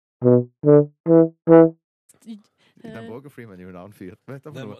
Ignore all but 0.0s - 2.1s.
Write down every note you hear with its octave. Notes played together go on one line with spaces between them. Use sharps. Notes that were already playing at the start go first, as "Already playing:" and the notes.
B2
D3
E3
E3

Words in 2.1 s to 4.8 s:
Nei, Morgan Freeman er jo en annen fyr. Vet du Det for noe?